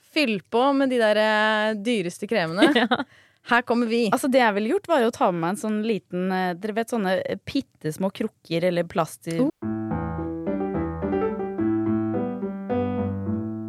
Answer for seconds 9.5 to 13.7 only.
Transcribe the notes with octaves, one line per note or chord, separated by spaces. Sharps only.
A2
E2
E3
G3 D4
G4
E2 E4
G3 D4
G4
A4
G3
G4
A2 E4
A2
G3 B3
G3
G2 B3
G2
A2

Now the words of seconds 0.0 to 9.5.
fyll på med de der eh, dyreste kremene. Her kommer vi. Altså Det jeg ville gjort, var å ta med meg en sånn liten eh, Dere vet sånne bitte små krukker eller